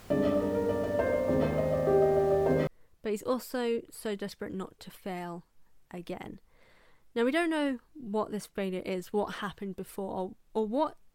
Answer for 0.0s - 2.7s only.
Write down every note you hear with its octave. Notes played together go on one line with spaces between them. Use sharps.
G2 D3 G#3 C4 D5
D5
A#4
A#4
D5
D5
C5
D5
D#2 D#3 G#3 C4 D5
C5
D#5
D5
G4
D#5
D5
D5
C3 D#3 G#3 C5